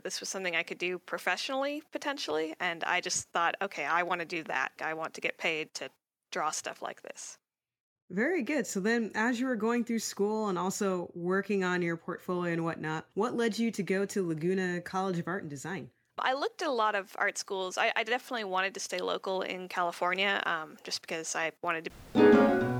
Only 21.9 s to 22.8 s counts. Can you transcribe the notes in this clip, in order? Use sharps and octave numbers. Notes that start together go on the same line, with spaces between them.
B3 D4 D#4 G#4
A#3 C4 C#4 C#5 D#5 F5
F#4
B2